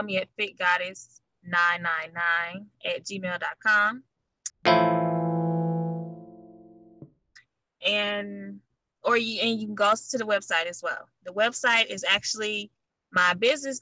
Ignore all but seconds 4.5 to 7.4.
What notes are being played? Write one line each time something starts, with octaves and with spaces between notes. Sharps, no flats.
A2 E3 F3 E4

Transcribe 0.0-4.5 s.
me at fitgoddess999 at gmail.com.